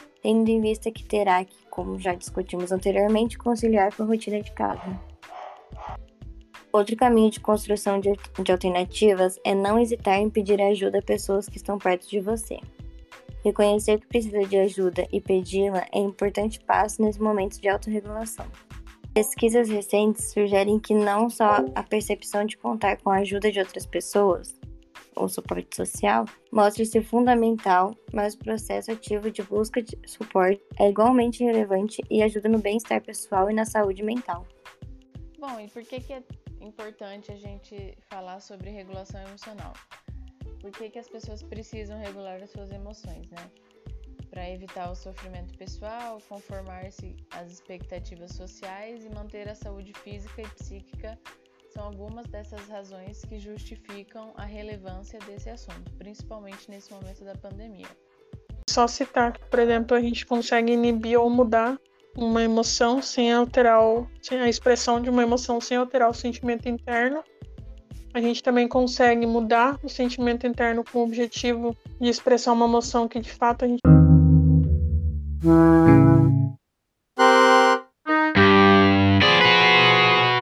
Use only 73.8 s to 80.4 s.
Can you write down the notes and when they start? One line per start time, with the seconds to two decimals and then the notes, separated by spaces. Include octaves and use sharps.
73.85 E2 D#3 C4
74.66 D2
75.42 E3
75.86 A2 C#3
77.19 C4 G4 A#4 C6 F#6
78.07 D#4
78.37 G2 G4
79.22 F3 B3 G#4 D5 C6
79.41 F#4 B4